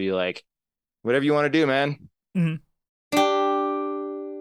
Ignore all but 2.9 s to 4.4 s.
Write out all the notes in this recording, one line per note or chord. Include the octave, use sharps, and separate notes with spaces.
D4 G4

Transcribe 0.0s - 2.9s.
be like, whatever you want to do, man. Mhm.